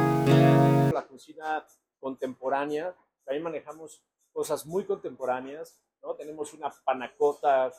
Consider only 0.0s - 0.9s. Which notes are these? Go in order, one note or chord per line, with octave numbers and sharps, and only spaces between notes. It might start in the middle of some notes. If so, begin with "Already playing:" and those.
Already playing: C#3 E3 A#3 G#4
C#3 E3 A#3